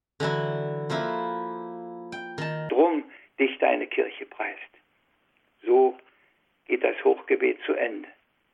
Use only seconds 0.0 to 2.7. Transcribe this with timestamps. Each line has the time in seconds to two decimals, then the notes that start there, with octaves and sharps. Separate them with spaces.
0.20 D3 E3 F#3 E4
0.90 F3 A#3 E4 B4
2.12 G5
2.38 D#3 A5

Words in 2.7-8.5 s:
drum dich deine Kirche preist. So geht das Hochgebet zu Ende.